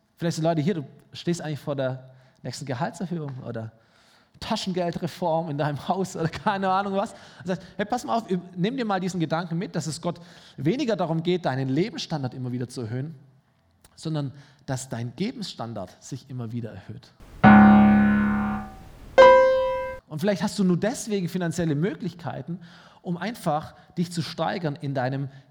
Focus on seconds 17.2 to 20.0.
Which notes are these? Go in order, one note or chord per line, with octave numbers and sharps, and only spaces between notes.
C#2 G#2
C5 B5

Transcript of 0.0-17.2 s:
Vielleicht sind Leute hier, du stehst eigentlich vor der nächsten Gehaltserhöhung oder Taschengeldreform in deinem Haus oder keine Ahnung was. Und sagst, hey, pass mal auf, nimm dir mal diesen Gedanken mit, dass es Gott weniger darum geht, deinen Lebensstandard immer wieder zu erhöhen, sondern dass dein Gebensstandard sich immer wieder erhöht.